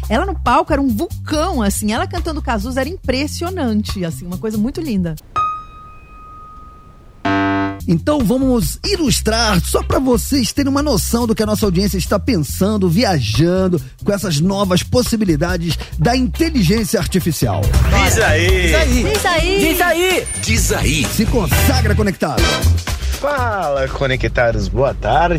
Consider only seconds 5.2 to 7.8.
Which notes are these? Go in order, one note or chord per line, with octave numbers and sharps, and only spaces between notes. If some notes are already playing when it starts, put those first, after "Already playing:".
D#6
G2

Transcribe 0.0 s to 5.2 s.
Ela no palco era um vulcão, assim. Ela cantando Cazuza era impressionante, assim, uma coisa muito linda.